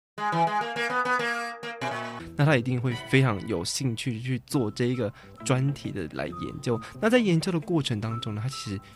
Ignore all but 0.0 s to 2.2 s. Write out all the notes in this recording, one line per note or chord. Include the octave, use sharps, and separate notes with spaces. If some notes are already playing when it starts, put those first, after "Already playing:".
G#3
E3
G#3
A#3
A#3
B3
B3
A#3
A#3
B2
A#2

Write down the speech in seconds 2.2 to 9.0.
那他一定会非常有兴趣去做这一个专题的来研究。那在研究的过程当中呢，他其实